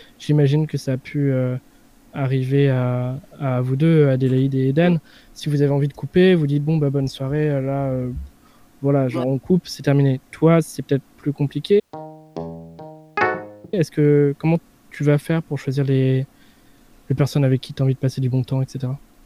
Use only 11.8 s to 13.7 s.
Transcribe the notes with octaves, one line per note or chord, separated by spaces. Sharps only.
D#3
E2
D#3
G#4
G#2 F#4 A4